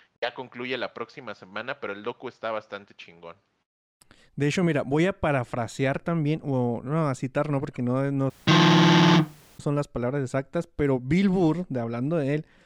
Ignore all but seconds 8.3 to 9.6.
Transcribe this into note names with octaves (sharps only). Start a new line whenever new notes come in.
D#3 F3